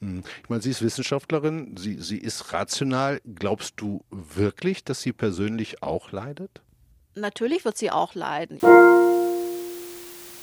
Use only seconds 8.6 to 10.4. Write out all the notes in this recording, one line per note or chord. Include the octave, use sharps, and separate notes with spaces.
F4 A#4 F5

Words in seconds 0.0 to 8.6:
Hm. Ich meine, sie ist Wissenschaftlerin, sie, sie ist rational. Glaubst du wirklich, dass sie persönlich auch leidet? Natürlich wird sie auch leiden.